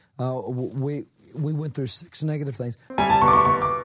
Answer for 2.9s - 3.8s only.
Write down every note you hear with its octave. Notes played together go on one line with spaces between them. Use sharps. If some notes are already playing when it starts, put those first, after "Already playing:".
Already playing: C4
G3 G#5
A5
B2 C#6
D6
C#6
B2 C#6
D6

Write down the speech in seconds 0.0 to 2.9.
Uh, we we went through six negative things.